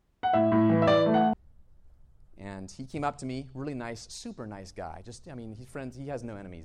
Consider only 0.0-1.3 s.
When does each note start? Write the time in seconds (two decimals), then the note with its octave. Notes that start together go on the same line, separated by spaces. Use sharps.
0.23 F#5
0.33 A2 E5
0.52 A2
0.70 E3
0.82 E5
0.87 E3 D5
1.06 A3
1.14 F#5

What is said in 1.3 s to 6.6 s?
And he came up to me, really nice, super nice guy. Just, I mean, he's friends, he has no enemies.